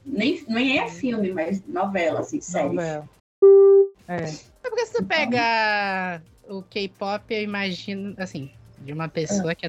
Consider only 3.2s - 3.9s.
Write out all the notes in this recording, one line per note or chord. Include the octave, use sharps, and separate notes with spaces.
G4